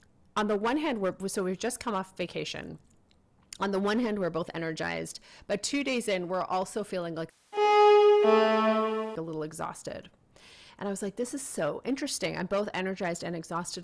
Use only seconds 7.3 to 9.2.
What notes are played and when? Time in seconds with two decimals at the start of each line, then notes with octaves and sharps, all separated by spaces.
7.55 G#4
8.23 A3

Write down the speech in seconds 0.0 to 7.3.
on the one hand, we're so we've just come off vacation. On the one hand, we're both energized, but two days in, we're also feeling like